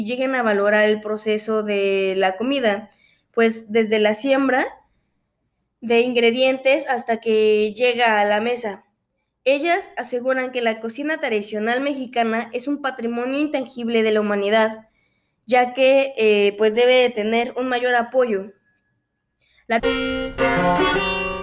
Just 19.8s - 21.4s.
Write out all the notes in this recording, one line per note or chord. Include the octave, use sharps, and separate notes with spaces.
C4 A#4
C3 A#3 C5
C#3 F3
G#2 D4 F#4
F#3 G4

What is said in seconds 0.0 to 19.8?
lleguen a valorar el proceso de la comida, pues desde la siembra de ingredientes hasta que llega a la mesa. Ellas aseguran que la cocina tradicional mexicana es un patrimonio intangible de la humanidad, ya que eh, pues debe de tener un mayor apoyo la